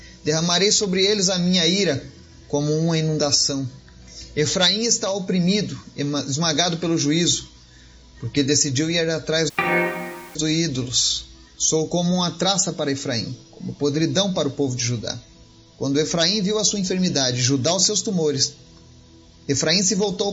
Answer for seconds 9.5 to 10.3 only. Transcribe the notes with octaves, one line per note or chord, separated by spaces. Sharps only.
F3 B3 D#4 G4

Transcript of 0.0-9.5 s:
Derramarei sobre eles a minha ira, como uma inundação. Efraim está oprimido, esmagado pelo juízo porque decidiu ir atrás